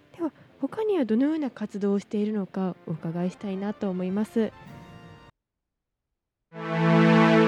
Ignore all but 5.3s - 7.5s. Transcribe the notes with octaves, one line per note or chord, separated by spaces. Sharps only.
E3 A3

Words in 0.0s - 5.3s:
他にはどのような活動をしているのかお伺いしたいなと思います。